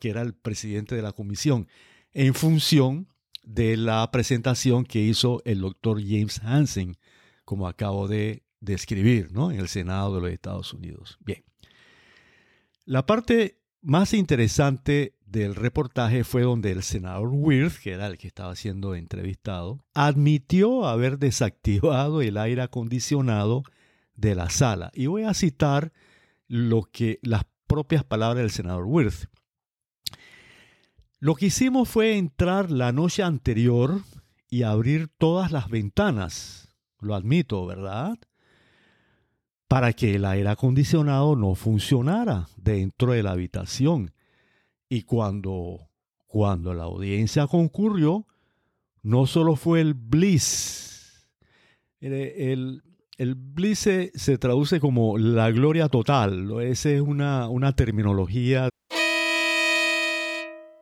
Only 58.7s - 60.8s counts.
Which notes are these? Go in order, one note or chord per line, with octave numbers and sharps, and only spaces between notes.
E4 D#5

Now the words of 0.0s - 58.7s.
que era el presidente de la comisión, en función de la presentación que hizo el doctor James Hansen, como acabo de describir, ¿no? En el Senado de los Estados Unidos. Bien. La parte más interesante del reportaje fue donde el senador Wirth, que era el que estaba siendo entrevistado, admitió haber desactivado el aire acondicionado de la sala. Y voy a citar lo que las propias palabras del senador Wirth. Lo que hicimos fue entrar la noche anterior y abrir todas las ventanas. Lo admito, ¿verdad? Para que el aire acondicionado no funcionara dentro de la habitación y cuando, cuando la audiencia concurrió, no solo fue el bliss, el, el, bliss se, traduce como la gloria total, esa es una, una terminología